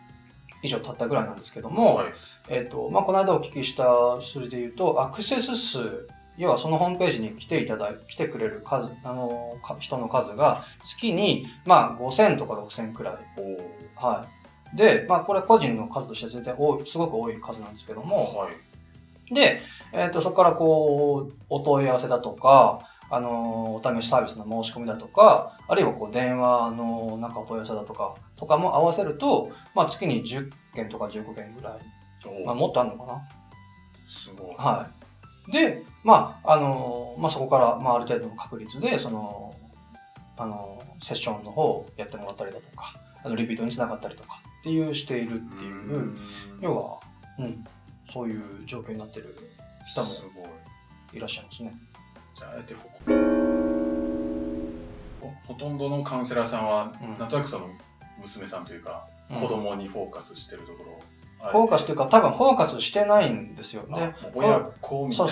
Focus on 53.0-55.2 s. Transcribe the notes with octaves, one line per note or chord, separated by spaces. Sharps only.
B3 D#4 E4 G#4 C5 C#5